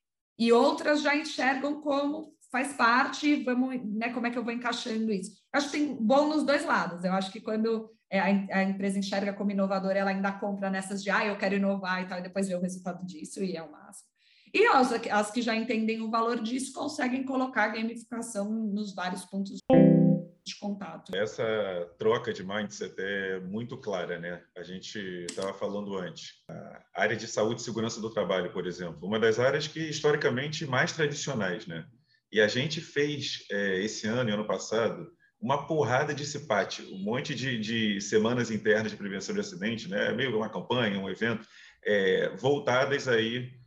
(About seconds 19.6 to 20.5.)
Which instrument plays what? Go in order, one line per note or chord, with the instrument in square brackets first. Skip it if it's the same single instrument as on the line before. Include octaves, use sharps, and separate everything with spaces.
[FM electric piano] C4
E3
G3